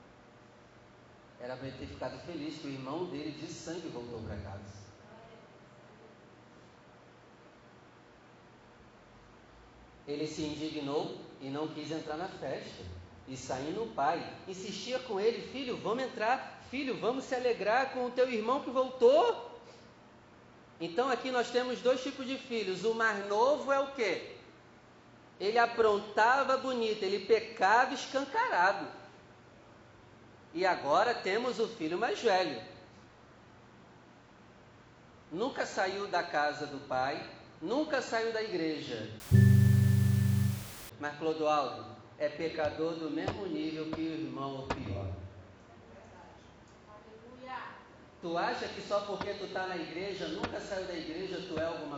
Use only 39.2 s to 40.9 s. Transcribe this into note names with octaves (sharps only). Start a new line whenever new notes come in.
G2 B2 G3 A6